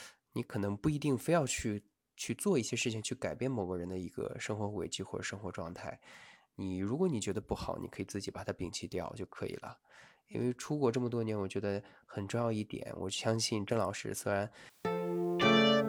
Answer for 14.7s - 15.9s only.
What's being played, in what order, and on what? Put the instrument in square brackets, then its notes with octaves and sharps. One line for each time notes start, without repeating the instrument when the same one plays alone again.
[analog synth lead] F3 [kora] A4
[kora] C#3 G5 [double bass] A3 [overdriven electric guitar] D5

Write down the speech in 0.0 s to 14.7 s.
你可能不一定非要去去做一些事情去改变某个人的一个生活轨迹或者生活状态。你如果你觉得不好，你可以自己把它摒弃掉就可以了。因为出国这么多年，我觉得很重要一点，我相信郑老师虽然